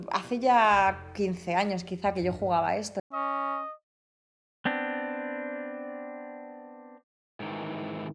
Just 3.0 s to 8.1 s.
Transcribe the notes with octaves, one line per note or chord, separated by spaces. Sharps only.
C#4 D#5
B3 C4 D4
G#2 D#3 E3